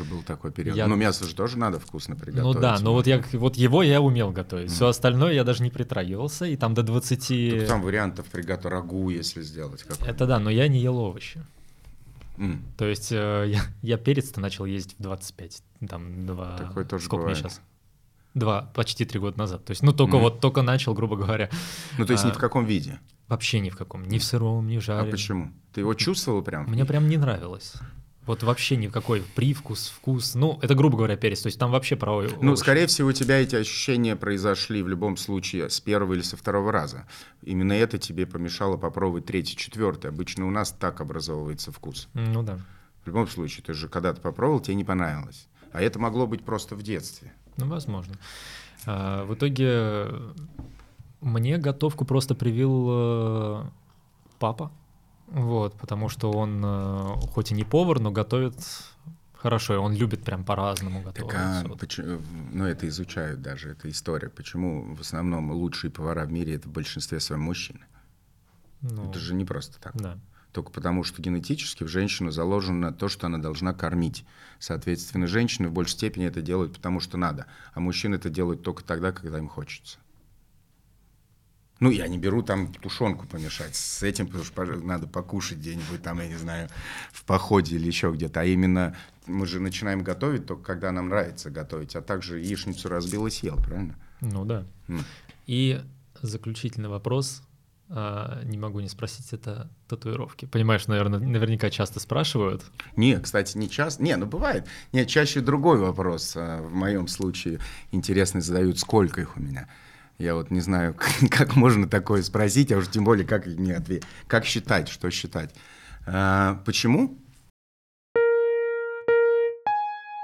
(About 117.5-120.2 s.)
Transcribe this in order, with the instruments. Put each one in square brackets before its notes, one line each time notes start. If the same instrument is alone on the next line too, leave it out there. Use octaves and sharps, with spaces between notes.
[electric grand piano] A#4
A#4
G#5